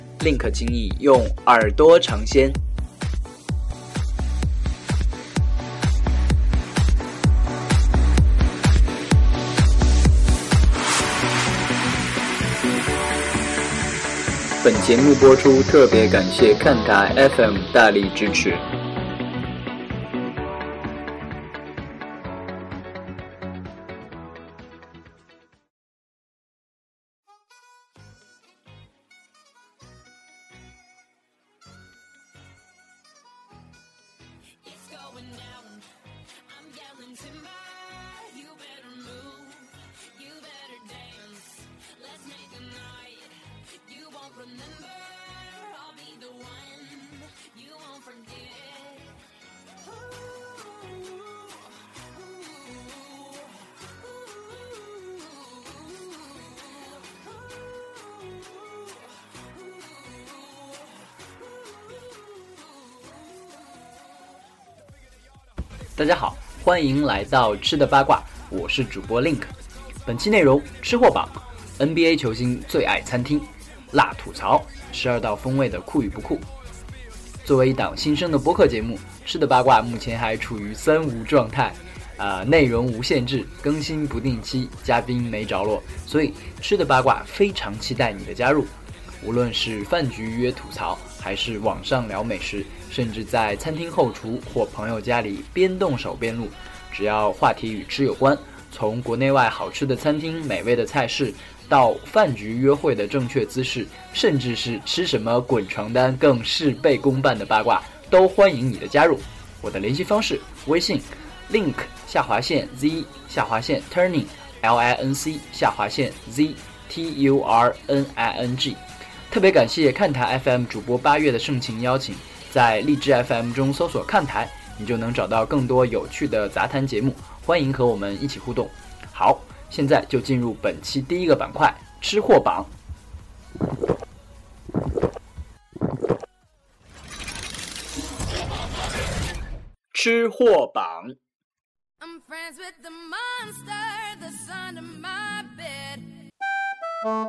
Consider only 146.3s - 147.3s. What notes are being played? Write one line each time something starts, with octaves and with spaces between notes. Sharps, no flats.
G5
E5
A3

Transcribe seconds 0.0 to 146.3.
，link 请你用耳朵尝鲜。本节目播出，特别感谢看台 FM 大力支持。Remember i'll be the one you won't forget。大家好，欢迎来到吃的八卦，我是主播 Link。本期内容吃货榜，NBA 球星最爱餐厅。辣吐槽，十二道风味的酷与不酷。作为一档新生的播客节目，吃的八卦目前还处于三无状态，啊，内容无限制，更新不定期，嘉宾没着落，所以吃的八卦非常期待你的加入。无论是饭局约吐槽，还是网上聊美食，甚至在餐厅后厨或朋友家里边动手边录，只要话题与吃有关，从国内外好吃的餐厅、美味的菜式，到饭局约会的正确姿势，甚至是吃什么滚床单更事倍功半的八卦，都欢迎你的加入。我的联系方式：微信 link 下划线 z 下划线 turning l i n c 下划线 z t u r n i n g。特别感谢看台 FM 主播八月的盛情邀请，在荔枝 FM 中搜索“看台”，你就能找到更多有趣的杂谈节目，欢迎和我们一起互动。好，现在就进入本期第一个板块——吃货榜。吃货榜。